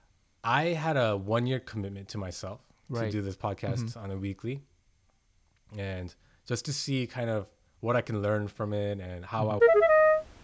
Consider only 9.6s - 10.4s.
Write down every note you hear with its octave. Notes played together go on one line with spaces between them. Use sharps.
A#4
E5
G#4
E5
D#5